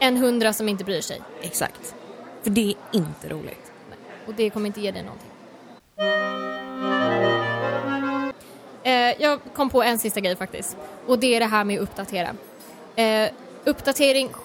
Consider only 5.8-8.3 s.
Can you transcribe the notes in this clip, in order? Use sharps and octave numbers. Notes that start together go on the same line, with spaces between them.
G3 D#5
C4
G3
C4
G3 D#5
D5
A#2 D#5
E5
G3 D#5
A#2 D5
C#4 C5
A#4
C#4
C#5
C#4 C5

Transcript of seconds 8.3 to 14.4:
Eh, jag kom på en sista grej faktiskt. Och det är det här med att uppdatera. Eh, uppdatering,